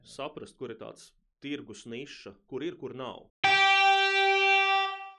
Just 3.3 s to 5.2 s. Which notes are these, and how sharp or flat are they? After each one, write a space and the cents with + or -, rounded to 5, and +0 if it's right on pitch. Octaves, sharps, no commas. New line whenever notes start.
G4 -10 G5 +0